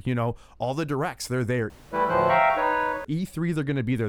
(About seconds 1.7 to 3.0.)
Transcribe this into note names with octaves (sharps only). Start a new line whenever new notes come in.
E3 G3 A3 E4 B4
D2 A2 E3 F3 C5 F#6
E5 F5 G5 A#5 C#6
D#4 B4 C#5